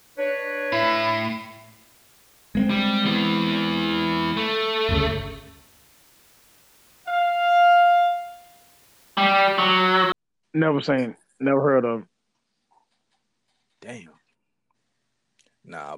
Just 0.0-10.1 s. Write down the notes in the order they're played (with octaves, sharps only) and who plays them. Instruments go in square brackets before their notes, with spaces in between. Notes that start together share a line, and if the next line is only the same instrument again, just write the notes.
[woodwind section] D4 B4 C#5
[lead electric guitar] A2 [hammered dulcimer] E4
[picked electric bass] G#3 A#3 C4
[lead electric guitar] G3
E3 B3
A3
[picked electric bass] G1 D2 C#3
[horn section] F5
[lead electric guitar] G3
F#3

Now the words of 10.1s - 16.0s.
Never seen, never heard of. Damn. Nah,